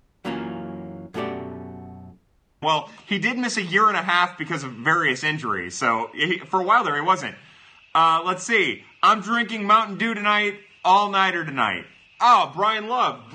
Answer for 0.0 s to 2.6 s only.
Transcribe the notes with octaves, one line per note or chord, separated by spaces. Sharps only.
F#2 E3 F#3 A#3 C#4 F4
F#2 B2 A3 F#4 G4 D5